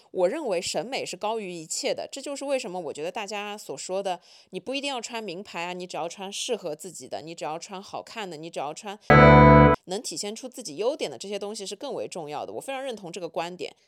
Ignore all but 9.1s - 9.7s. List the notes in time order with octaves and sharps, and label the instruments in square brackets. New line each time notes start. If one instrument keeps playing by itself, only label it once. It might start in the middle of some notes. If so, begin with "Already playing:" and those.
Already playing: [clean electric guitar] D2 D3 B3 E4